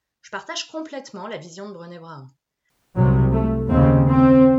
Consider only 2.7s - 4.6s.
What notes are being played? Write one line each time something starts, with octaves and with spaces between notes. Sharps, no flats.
C2 C3 F#3
A3
D#2 C#3 C4
C4